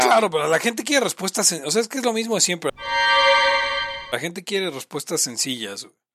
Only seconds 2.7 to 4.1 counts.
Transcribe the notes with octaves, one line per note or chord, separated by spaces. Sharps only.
C#5 A#5 D6 G6 B6 C7